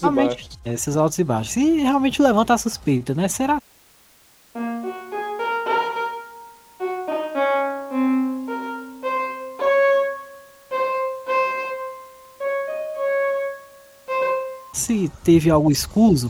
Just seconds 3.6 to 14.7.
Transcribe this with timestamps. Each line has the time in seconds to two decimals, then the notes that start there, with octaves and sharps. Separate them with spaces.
4.55 A#3
4.83 F#4
5.12 G#4
5.40 A#4
5.67 A#4
6.80 F#4
7.08 D#4
7.35 C#4
7.91 C4
8.48 A#4
9.04 C5
9.60 C#5
10.72 C5
11.28 C5
12.40 C#5
12.67 D#5
12.97 C#5
14.08 C5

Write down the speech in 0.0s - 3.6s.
Realmente, baixos. esses altos e baixos. E realmente levanta a suspeita, né? Será